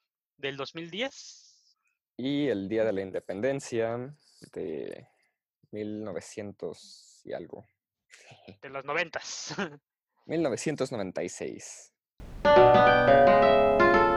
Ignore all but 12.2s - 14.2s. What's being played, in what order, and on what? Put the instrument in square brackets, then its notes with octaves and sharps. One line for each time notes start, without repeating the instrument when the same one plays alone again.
[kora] D4
B2
B3
G5
C#3
G#3
E5
F4
A4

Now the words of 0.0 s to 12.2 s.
del 2010. Y el Día de la Independencia de 1900 y algo. De los noventas. 1996.